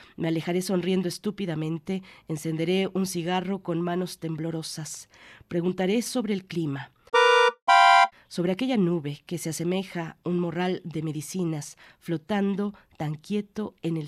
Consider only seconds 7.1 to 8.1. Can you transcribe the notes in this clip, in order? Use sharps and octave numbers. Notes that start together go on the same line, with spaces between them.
A#4 B4 A#5 D6
F5 G5 B5 C6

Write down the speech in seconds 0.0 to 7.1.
Me alejaré sonriendo estúpidamente, encenderé un cigarro con manos temblorosas. Preguntaré sobre el clima